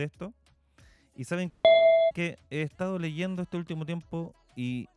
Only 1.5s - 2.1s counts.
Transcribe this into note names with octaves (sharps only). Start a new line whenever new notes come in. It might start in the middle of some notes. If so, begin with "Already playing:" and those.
E5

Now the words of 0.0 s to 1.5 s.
de esto? Y saben